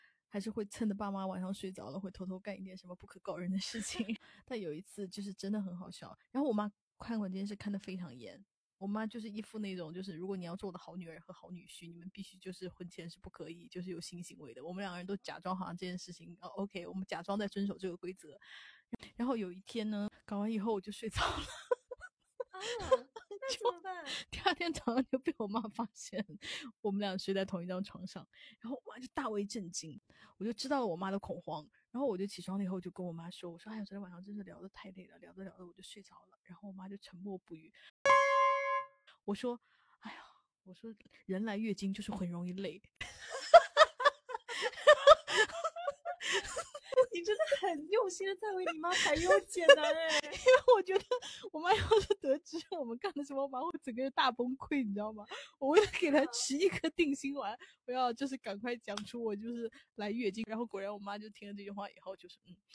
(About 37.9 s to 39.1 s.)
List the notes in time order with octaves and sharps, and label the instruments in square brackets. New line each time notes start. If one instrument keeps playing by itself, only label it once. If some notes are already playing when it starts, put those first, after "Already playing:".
[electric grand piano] C#5 C6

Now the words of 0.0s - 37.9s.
还是会趁着爸妈晚上睡着了，会偷偷干一点什么不可告人的事情。但有一次就是真的很好笑，然后我妈看管这件事看得非常严。我妈就是一副那种，就是如果你要做我的好女儿和好女婿，你们必须就是婚前是不可以就是有性行为的。我们两个人都假装好像这件事情，哦，OK，我们假装在遵守这个规则。然后有一天呢，搞完以后我就睡着了，啊，那怎么办？第二天早上就被我妈发现我们俩睡在同一张床上，然后我妈就大为震惊，我就知道了我妈的恐慌。然后我就起床了以后就跟我妈说：“我说哎呀，昨天晚上真是聊得太累了，聊着聊着我就睡着了。”然后我妈就沉默不语。